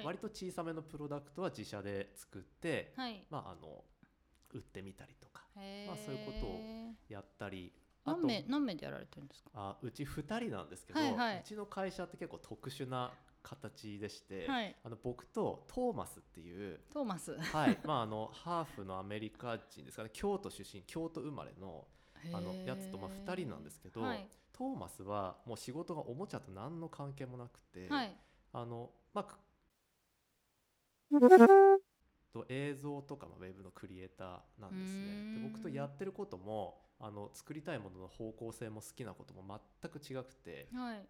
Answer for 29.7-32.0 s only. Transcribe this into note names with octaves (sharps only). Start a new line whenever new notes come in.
D4
B3
F#4
A#3
G4